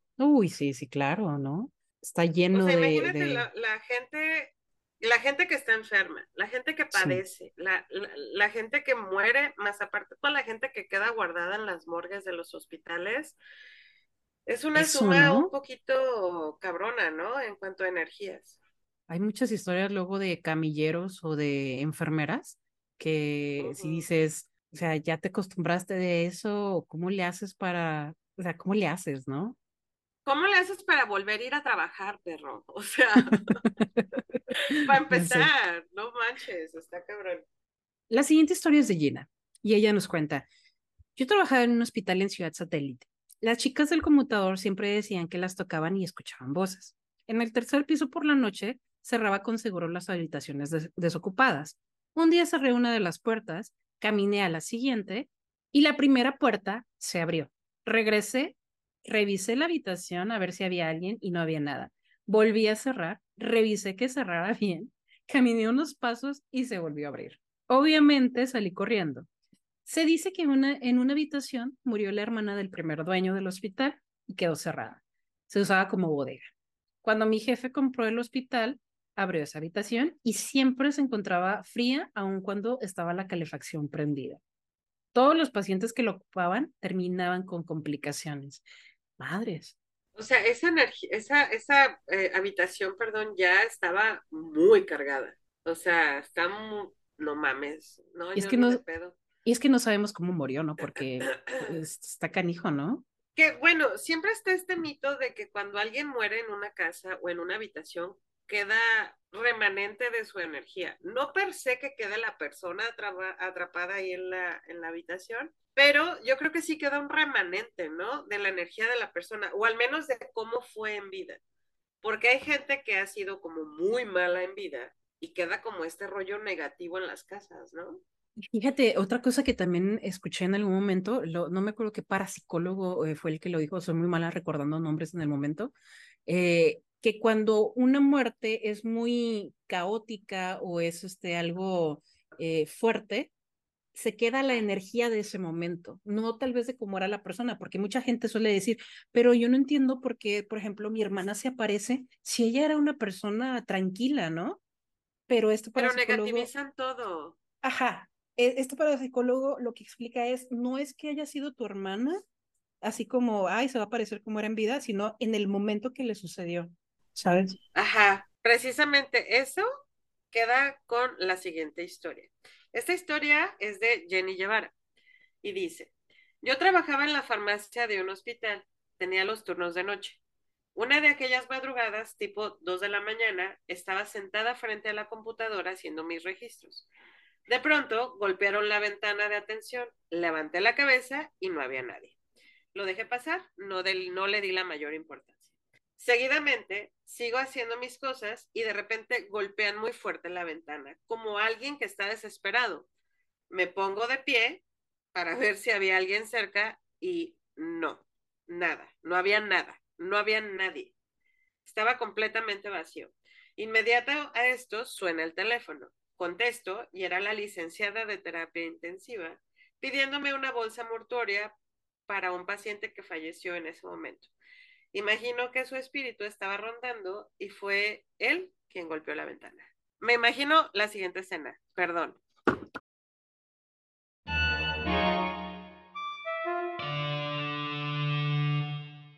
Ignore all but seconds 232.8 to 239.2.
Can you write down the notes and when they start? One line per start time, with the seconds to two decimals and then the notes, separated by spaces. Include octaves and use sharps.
234.28 D#2 A5 F#6
234.86 F#3 D#4 F4 G#4 C#6
235.95 D6
236.26 E5
236.46 F4
236.80 D3 D5